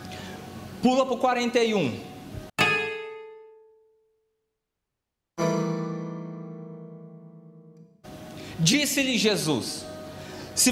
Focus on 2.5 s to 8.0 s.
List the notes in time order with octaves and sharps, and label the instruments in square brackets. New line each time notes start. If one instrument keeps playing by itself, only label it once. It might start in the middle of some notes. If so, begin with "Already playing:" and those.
[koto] G#4 A4
[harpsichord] D#3 E3 G3 A3 B3 D4